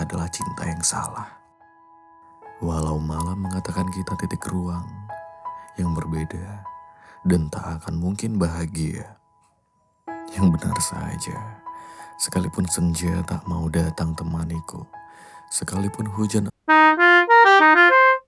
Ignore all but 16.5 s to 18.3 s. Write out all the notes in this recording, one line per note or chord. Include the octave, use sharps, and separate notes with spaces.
D#4
F4
A#4
G4
D#4
F4
C5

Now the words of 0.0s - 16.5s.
adalah cinta yang salah. Walau malam mengatakan kita titik ruang, yang berbeda dan tak akan mungkin bahagia. Yang benar saja, sekalipun senja tak mau datang temaniku, sekalipun hujan